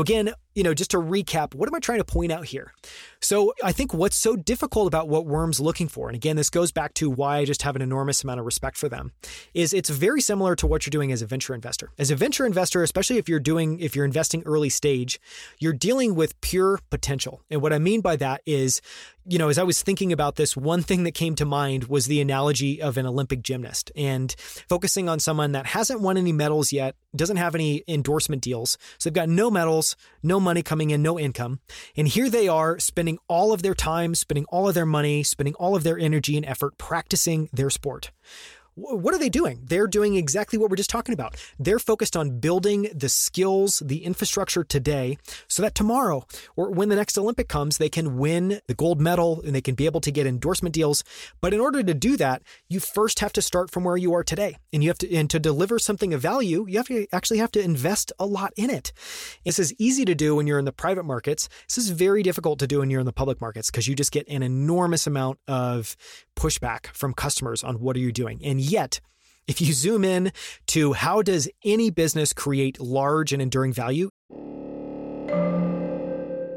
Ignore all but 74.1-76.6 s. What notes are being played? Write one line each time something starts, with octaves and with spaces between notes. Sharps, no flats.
D1
F3 C5 D5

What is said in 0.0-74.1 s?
again, you know, just to recap, what am I trying to point out here? So I think what's so difficult about what Worm's looking for, and again, this goes back to why I just have an enormous amount of respect for them, is it's very similar to what you're doing as a venture investor. As a venture investor, especially if you're doing, if you're investing early stage, you're dealing with pure potential. And what I mean by that is, you know, as I was thinking about this, one thing that came to mind was the analogy of an Olympic gymnast and focusing on someone that hasn't won any medals yet, doesn't have any endorsement deals. So they've got no medals, no money coming in, no income. And here they are spending all of their time, spending all of their money, spending all of their energy and effort practicing their sport what are they doing? They're doing exactly what we're just talking about. They're focused on building the skills, the infrastructure today so that tomorrow or when the next Olympic comes, they can win the gold medal and they can be able to get endorsement deals. But in order to do that, you first have to start from where you are today. And you have to, and to deliver something of value, you have to actually have to invest a lot in it. This is easy to do when you're in the private markets. This is very difficult to do when you're in the public markets because you just get an enormous amount of pushback from customers on what are you doing. And yet, if you zoom in to how does any business create large and enduring value,